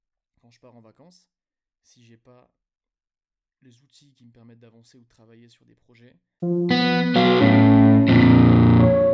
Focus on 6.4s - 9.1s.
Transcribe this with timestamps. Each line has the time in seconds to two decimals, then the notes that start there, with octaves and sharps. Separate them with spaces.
6.42 F3
6.71 B3
7.16 F#3 B3 F5
7.41 A2 C#4
8.08 F2 A#2 C4
8.79 C#5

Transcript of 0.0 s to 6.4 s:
quand je pars en vacances, si j'ai pas les outils qui me permettent d'avancer ou de travailler sur des projets,